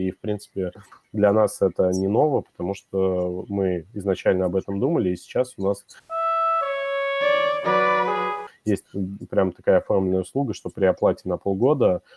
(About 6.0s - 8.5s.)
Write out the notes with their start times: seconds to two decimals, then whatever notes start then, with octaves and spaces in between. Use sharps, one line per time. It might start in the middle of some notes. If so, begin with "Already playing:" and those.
6.11 E5
6.62 C#5
7.21 D5
7.65 F#3 B4 D5
8.07 G#4